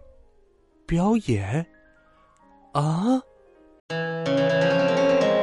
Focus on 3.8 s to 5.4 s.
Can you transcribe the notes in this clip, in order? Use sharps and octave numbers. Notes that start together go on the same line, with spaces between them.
E3
C#3
E3
E3
F3
C#4
C4
A#3
C#4
C4
G#3